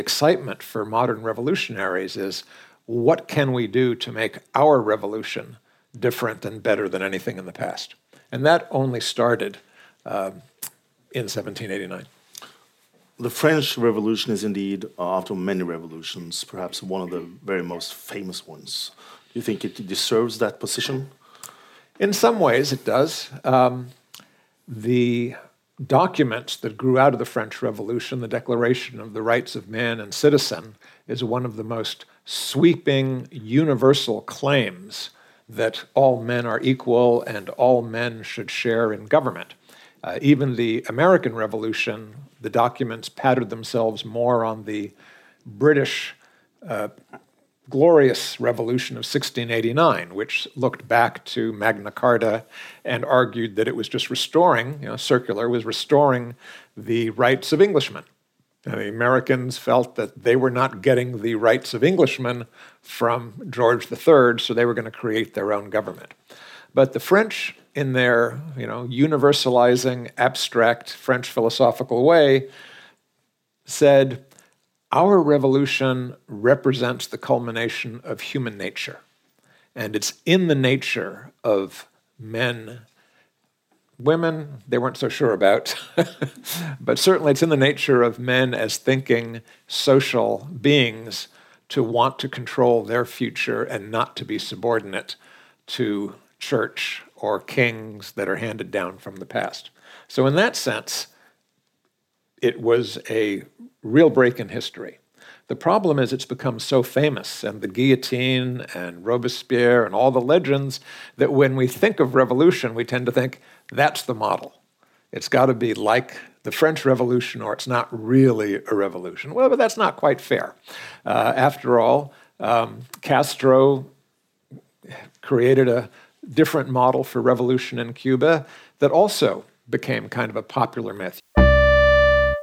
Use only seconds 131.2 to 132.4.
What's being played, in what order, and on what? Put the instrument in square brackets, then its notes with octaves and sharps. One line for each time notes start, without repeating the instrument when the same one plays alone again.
[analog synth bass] C2 [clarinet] D5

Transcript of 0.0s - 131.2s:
excitement for modern revolutionaries is what can we do to make our revolution different and better than anything in the past? And that only started uh, in 1789. The French Revolution is indeed, uh, after many revolutions, perhaps one of the very most famous ones. Do you think it deserves that position? In some ways, it does. Um, the documents that grew out of the French Revolution, the Declaration of the Rights of Man and Citizen, is one of the most sweeping, universal claims that all men are equal and all men should share in government. Uh, even the American Revolution, the documents patterned themselves more on the British uh, glorious revolution of 1689, which looked back to Magna Carta and argued that it was just restoring, you know, circular, was restoring the rights of Englishmen. And the Americans felt that they were not getting the rights of Englishmen from George III, so they were going to create their own government. But the French, in their you know, universalizing, abstract French philosophical way, said, our revolution represents the culmination of human nature. And it's in the nature of men women, they weren't so sure about. but certainly it's in the nature of men as thinking social beings to want to control their future and not to be subordinate to church or kings that are handed down from the past. So, in that sense, it was a real break in history. The problem is it's become so famous, and the guillotine and Robespierre and all the legends, that when we think of revolution, we tend to think that's the model. It's got to be like the French Revolution, or it's not really a revolution. Well, but that's not quite fair. Uh, after all, um, Castro created a different model for revolution in Cuba that also became kind of a popular myth.